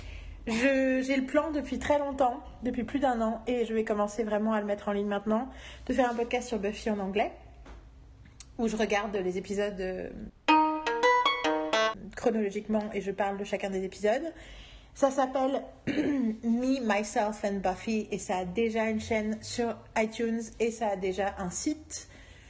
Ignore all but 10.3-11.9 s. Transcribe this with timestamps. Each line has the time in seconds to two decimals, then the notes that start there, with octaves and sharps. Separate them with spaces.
10.48 D#4
10.86 A#3
11.03 B4
11.25 C#6
11.44 D#3
11.73 A3